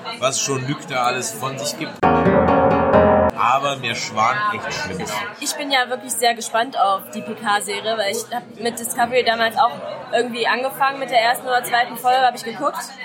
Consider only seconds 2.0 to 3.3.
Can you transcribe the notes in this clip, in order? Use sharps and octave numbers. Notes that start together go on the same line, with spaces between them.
E2 A#3 C#4
G3 A#3
F1
A#3 C#4
F1
A#3 C#4
F1 G#3 C4